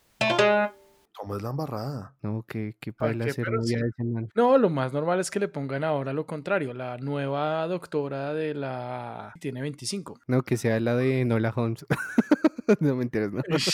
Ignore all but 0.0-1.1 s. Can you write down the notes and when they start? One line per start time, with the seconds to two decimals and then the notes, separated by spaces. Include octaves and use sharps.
0.21 A3
0.30 F4
0.39 G#3